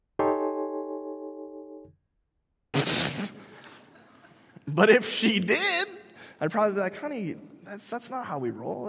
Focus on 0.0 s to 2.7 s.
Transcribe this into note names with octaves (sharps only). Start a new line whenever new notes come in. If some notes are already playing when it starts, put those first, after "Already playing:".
D#4 G4 A4 C#5 G#5 C6